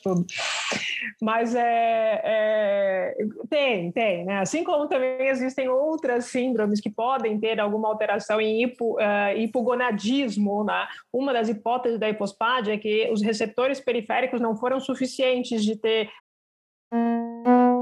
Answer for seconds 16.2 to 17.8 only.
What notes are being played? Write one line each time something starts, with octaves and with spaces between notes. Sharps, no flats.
A#3
B3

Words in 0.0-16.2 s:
tudo. Mas é, é, tem, tem, né? Assim como também existem outras síndromes que podem ter alguma alteração em hipo, uh, hipogonadismo, né? Uma das hipóteses da hipospádia é que os receptores periféricos não foram suficientes de ter